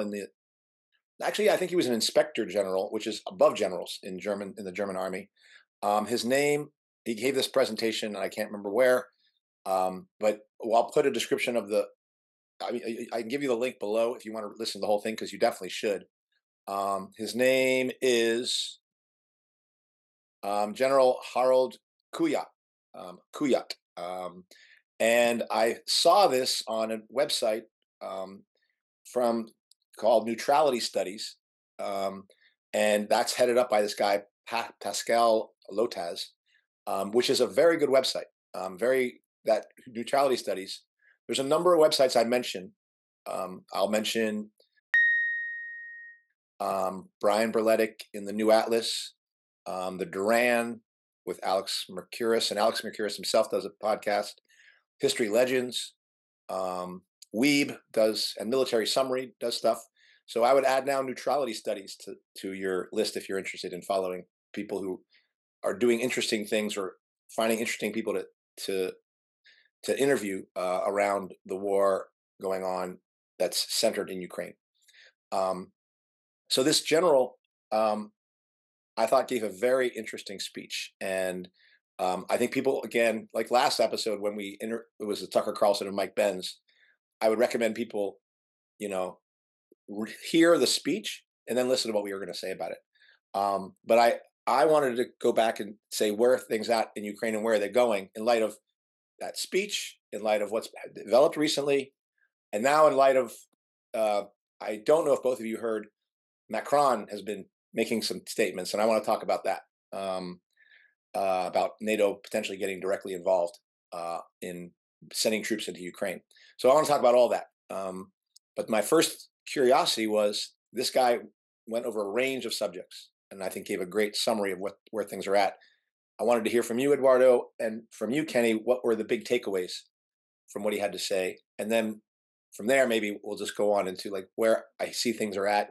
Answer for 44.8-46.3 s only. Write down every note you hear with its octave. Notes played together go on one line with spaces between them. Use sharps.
A#6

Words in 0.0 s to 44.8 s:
in the. Actually, I think he was an inspector general, which is above generals in German in the German army. Um, his name. He gave this presentation, and I can't remember where. Um, but I'll put a description of the I mean, I can give you the link below if you want to listen to the whole thing because you definitely should. Um, his name is um, General Harold Kujat. Um, Kujat. Um, and I saw this on a website um, from called Neutrality Studies, um, and that's headed up by this guy pa- Pascal Lottaz, which is a very good website. very that Neutrality Studies there's a number of websites I mentioned. Um, I'll mention